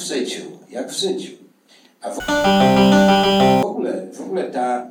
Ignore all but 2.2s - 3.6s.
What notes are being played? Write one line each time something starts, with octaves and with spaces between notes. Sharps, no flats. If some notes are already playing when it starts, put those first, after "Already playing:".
Already playing: F#5
D4
G3
C3
G3
D4
G3
G3
C3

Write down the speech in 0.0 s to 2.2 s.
w życiu, jak w życiu. A w